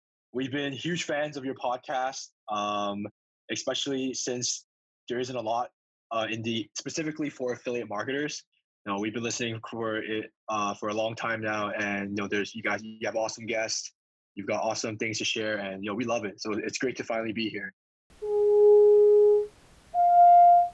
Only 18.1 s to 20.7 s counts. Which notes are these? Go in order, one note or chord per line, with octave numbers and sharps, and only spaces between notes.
G#4
F5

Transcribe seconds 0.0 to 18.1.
We've been huge fans of your podcast, um, especially since there isn't a lot uh, in the specifically for affiliate marketers. You know, we've been listening for it uh, for a long time now, and you know, there's you guys. You have awesome guests. You've got awesome things to share, and you know, we love it. So it's great to finally be here.